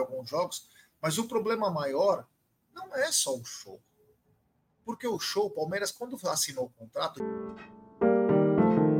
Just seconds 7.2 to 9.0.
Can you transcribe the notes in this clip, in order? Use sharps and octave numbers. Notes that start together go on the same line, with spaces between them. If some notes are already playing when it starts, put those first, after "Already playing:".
Already playing: G3 A3
G3 A#3
D#3 G3
F3 A3
D#3